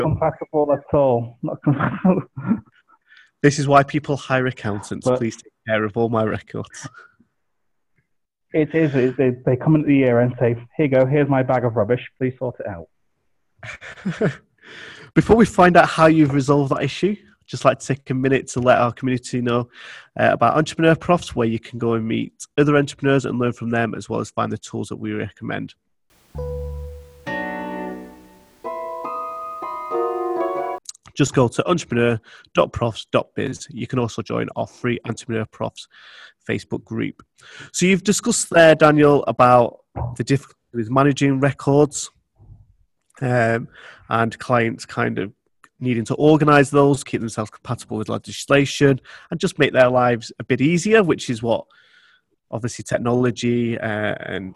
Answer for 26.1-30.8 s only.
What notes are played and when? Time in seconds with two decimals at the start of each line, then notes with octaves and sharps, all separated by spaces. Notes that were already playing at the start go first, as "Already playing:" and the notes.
26.35 D2 B4
27.27 B1 F#3 D4
28.64 B4 E5 C6
29.04 C6 D#6 E6
29.62 D#5 B5 C6
29.91 F4 F#4 A#4 D#5
30.36 E4 C#5
30.55 B4 C#5 F5 F#5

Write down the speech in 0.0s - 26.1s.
compatible at all. Not compatible. This is why people hire accountants. But Please take care of all my records. It is. It, they, they come into the year and say, "Here you go. Here's my bag of rubbish. Please sort it out." Before we find out how you've resolved that issue, I'd just like to take a minute to let our community know uh, about Entrepreneur Profs, where you can go and meet other entrepreneurs and learn from them, as well as find the tools that we recommend.